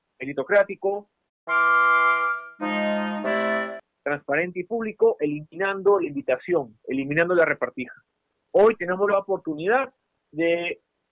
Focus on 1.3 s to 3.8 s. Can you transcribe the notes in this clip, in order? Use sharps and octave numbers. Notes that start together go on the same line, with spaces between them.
E3 C6 D6 F6
F3 G#3 D#4
C3 A3 E4 D5